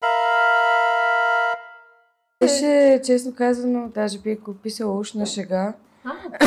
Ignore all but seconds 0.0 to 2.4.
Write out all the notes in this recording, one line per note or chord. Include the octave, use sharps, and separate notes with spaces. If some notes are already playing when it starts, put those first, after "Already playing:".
A#4 E5 F5 B5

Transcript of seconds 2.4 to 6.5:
Беше, честно казано, даже бих го писала уж на шега, А,